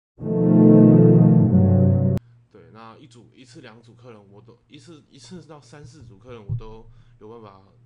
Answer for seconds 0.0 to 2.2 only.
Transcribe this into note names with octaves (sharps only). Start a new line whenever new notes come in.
B2 D#3 F3 A3
G2 C3 F#3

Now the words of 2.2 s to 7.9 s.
对，那一组一次两组客人，我都一次一次到三四组客人，我都有办法